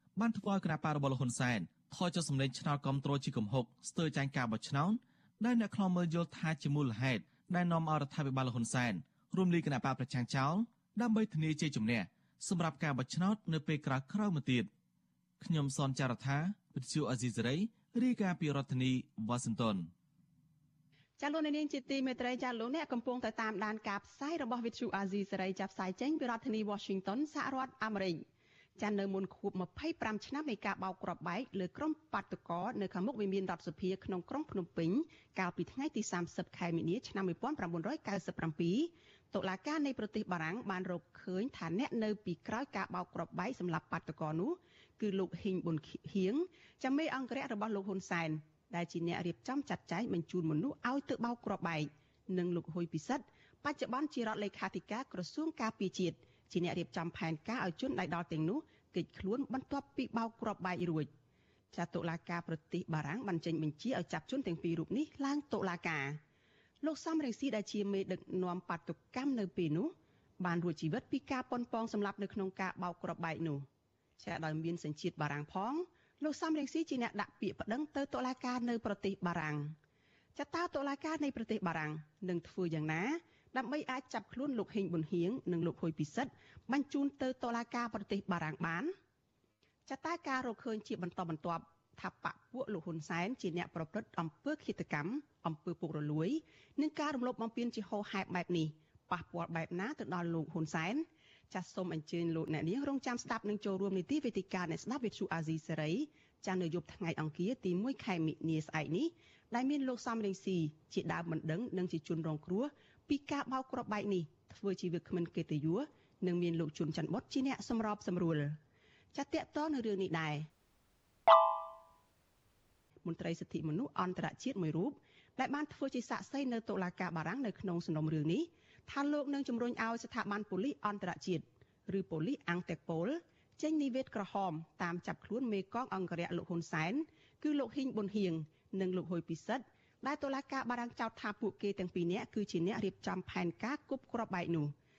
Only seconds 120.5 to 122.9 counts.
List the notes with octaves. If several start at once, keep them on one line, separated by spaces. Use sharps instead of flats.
E5 G#5 A5 B5 C6 D6